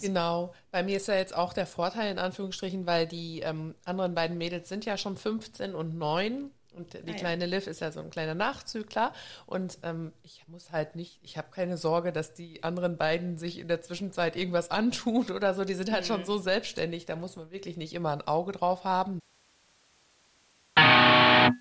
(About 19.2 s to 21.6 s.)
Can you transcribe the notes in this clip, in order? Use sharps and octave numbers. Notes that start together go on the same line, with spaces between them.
B2 D#3